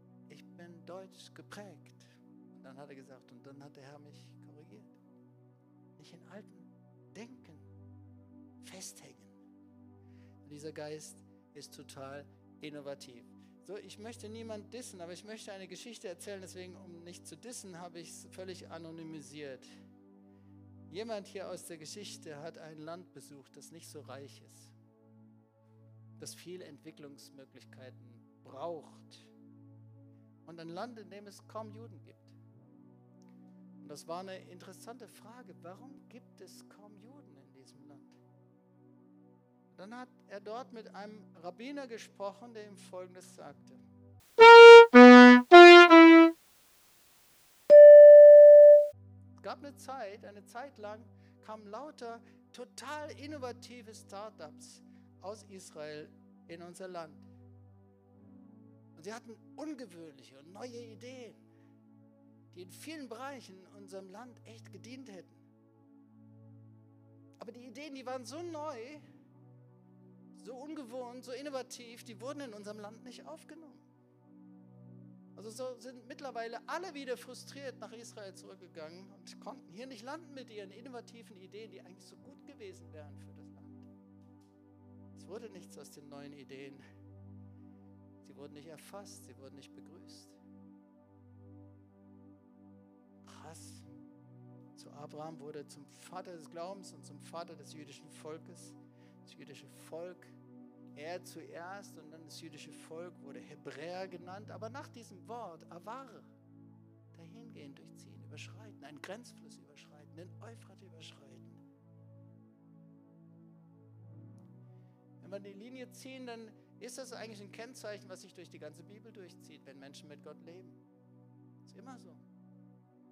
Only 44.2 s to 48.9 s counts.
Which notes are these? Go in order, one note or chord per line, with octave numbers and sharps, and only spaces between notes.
A#4
B3
F4
E4
D5